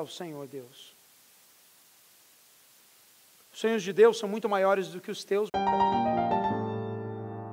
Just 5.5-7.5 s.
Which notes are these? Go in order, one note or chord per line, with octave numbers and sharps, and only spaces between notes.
G3 G5
A#5
G3
A#5
A#2 G5
D#5
F3
F5
G3 A5
A5
A2